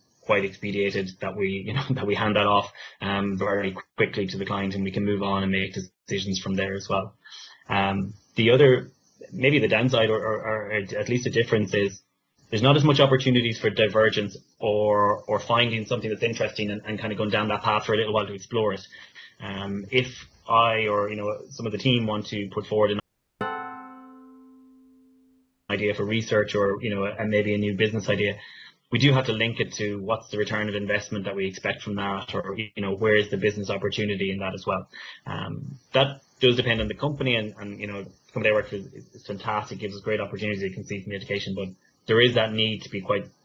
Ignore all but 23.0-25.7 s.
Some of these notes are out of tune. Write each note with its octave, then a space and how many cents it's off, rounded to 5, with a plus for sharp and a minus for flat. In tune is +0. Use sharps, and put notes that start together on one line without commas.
C4 -5 A4 +0 F#5 +0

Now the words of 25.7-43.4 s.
idea for research or you know and maybe a new business idea, we do have to link it to what's the return of investment that we expect from that, or you know where is the business opportunity in that as well. Um, that does depend on the company, and, and you know company I work for is, is fantastic, gives us great opportunities can see from the education, but there is that need to be quite